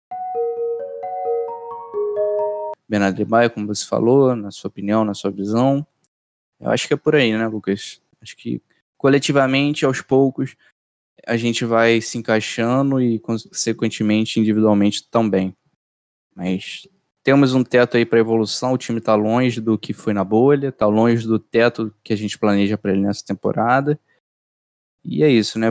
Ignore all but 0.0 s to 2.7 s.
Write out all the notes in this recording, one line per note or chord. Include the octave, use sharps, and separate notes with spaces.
F#5
A#4
A#4
C#5
F#5
A#4
A#5
C#6
G#4
D#5
A#5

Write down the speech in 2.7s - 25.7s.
Bernardo Baia, como você falou, na sua opinião, na sua visão. Eu acho que é por aí, né, Lucas? Acho que coletivamente, aos poucos, a gente vai se encaixando e, consequentemente, individualmente também. Mas temos um teto aí para evolução. O time está longe do que foi na bolha, está longe do teto que a gente planeja para ele nessa temporada. E é isso, né?